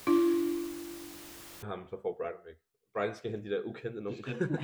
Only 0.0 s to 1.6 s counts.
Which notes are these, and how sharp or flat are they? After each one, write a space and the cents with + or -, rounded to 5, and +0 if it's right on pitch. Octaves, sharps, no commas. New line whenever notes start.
D4 -5 F4 -45